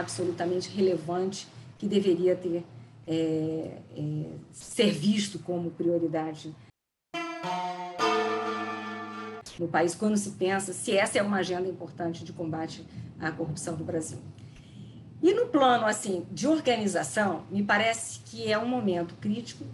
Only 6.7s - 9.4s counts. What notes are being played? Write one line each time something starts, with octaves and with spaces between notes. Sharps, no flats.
E4
F3
G#2 A#3 A4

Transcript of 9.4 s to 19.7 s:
no país quando se pensa se essa é uma agenda importante de combate à corrupção no Brasil. E no plano assim de organização, me parece que é um momento crítico,